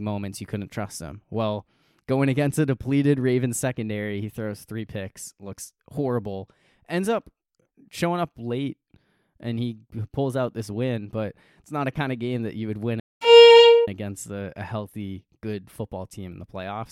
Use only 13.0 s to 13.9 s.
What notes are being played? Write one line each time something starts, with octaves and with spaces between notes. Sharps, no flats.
A#4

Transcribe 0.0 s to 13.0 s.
moments, you couldn't trust him. Well, going against a depleted Ravens secondary, he throws three picks, looks horrible, ends up showing up late and he pulls out this win, but it's not a kind of game that you would win